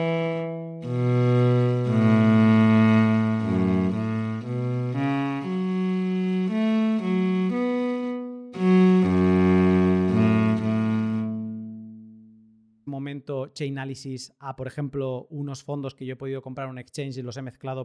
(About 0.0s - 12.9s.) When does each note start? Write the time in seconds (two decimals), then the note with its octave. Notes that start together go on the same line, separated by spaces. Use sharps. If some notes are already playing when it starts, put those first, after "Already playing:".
Already playing: E3
0.87 B2
1.89 A2
3.43 F#2
3.94 A2
4.45 B2
4.97 C#3
5.48 F#3
6.51 A3
7.03 F#3
7.53 B3
8.57 F#3
9.08 F#2
10.10 A2
10.62 A2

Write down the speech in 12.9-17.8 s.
momento Chainalysis a, por ejemplo, unos fondos que yo he podido comprar en un exchange y los he mezclado